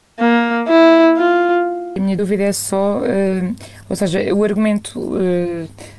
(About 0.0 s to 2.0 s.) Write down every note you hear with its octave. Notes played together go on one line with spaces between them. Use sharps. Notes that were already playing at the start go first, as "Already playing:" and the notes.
A#3
E4
F4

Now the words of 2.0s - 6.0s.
A minha dúvida é só, uh, ou seja, o argumento uh,